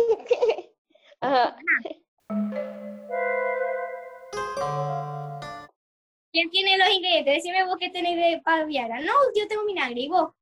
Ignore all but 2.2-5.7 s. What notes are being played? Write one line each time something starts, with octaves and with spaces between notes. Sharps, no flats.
G#3
C5 D5
B4 C5 E5 F5
G#4 C5
D3 C#5 D6
F5
D4